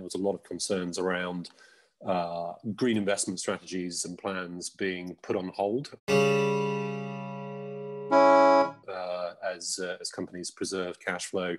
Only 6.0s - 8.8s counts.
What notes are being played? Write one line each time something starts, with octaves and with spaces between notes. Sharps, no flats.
C#3 G3
C#4 E4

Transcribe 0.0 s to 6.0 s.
there was a lot of concerns around uh, green investment strategies and plans being put on hold